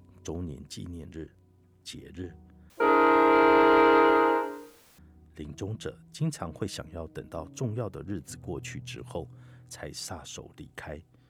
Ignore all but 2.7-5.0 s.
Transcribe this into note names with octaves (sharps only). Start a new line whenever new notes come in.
D4 E4 G#4 A#4 C5